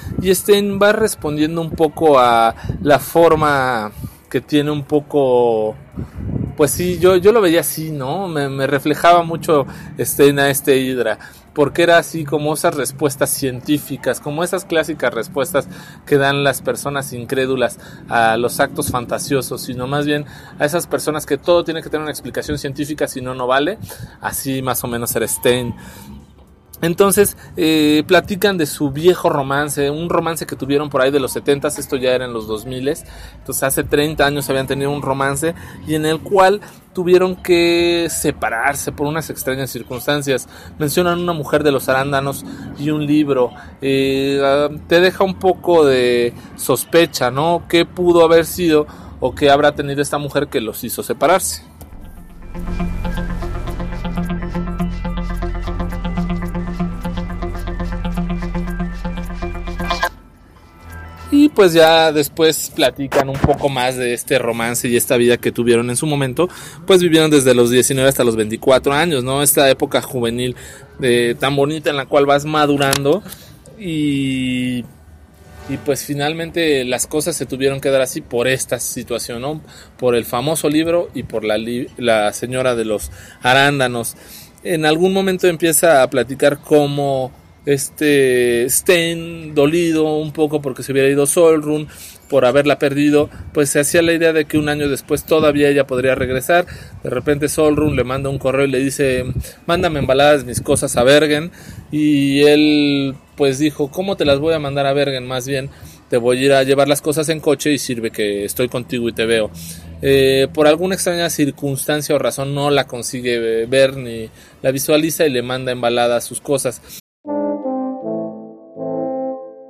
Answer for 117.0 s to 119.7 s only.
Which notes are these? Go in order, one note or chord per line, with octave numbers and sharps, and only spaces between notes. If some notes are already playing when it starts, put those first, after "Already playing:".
G#2 G#3 D4
C4
A2 E3 A3
A2 E3 A3 C4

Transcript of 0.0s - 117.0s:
Y Stein va respondiendo un poco a la forma que tiene un poco pues sí, yo, yo lo veía así, ¿no? Me, me reflejaba mucho Stein a este Hydra porque era así como esas respuestas científicas, como esas clásicas respuestas que dan las personas incrédulas a los actos fantasiosos, sino más bien a esas personas que todo tiene que tener una explicación científica, si no, no vale. Así más o menos era Stein. Entonces eh, platican de su viejo romance, un romance que tuvieron por ahí de los 70, esto ya era en los 2000, entonces hace 30 años habían tenido un romance y en el cual tuvieron que separarse por unas extrañas circunstancias. Mencionan una mujer de los arándanos y un libro. Eh, ah, te deja un poco de sospecha, ¿no? ¿Qué pudo haber sido o qué habrá tenido esta mujer que los hizo separarse? Pues ya después platican un poco más de este romance y esta vida que tuvieron en su momento. Pues vivieron desde los 19 hasta los 24 años, ¿no? Esta época juvenil de, tan bonita en la cual vas madurando. Y, y pues finalmente las cosas se tuvieron que dar así por esta situación, ¿no? Por el famoso libro y por la, la señora de los arándanos. En algún momento empieza a platicar cómo este Stein dolido un poco porque se hubiera ido Solrun por haberla perdido, pues se hacía la idea de que un año después todavía ella podría regresar. De repente Solrun le manda un correo y le dice, mándame embaladas mis cosas a Bergen. Y él pues dijo, ¿cómo te las voy a mandar a Bergen? Más bien te voy a ir a llevar las cosas en coche y sirve que estoy contigo y te veo. Eh, por alguna extraña circunstancia o razón no la consigue ver ni la visualiza y le manda embalada sus cosas.